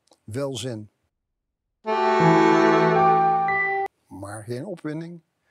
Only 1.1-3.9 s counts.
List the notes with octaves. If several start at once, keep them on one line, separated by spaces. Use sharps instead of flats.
A3 F#4 G4
E3 G#5
G5 D6
G4 B6